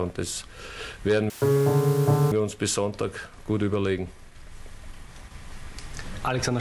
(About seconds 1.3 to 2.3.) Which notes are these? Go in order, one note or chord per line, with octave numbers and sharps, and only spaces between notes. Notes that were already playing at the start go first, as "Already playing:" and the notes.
C#3
D3
D3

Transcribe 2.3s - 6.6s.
wir uns bis Sonntag gut überlegen. Alexander